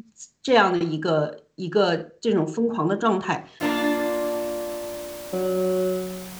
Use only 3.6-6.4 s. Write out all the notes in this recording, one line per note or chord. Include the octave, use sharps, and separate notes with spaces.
A#3 D4 F4
F#3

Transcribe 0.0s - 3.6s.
这样的一个一个这种疯狂的状态。